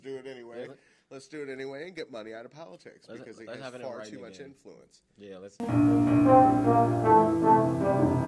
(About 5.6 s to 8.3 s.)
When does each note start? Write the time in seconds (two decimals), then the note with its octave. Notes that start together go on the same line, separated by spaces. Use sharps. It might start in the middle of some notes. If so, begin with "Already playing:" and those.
Already playing: A#3
5.68 A#1
5.88 A#3
6.07 A#1
6.26 A#1 C4
6.45 G3
6.64 A#2 A#3
6.84 A#2
7.03 E2 A3
7.23 E2
7.42 C3 A3
7.61 E3
7.80 C3 G3
7.99 E1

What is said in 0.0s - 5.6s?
do it anyway. Yeah. Let's do it anyway and get money out of politics Let's- because it has it far too much again. influence. Yeah, let's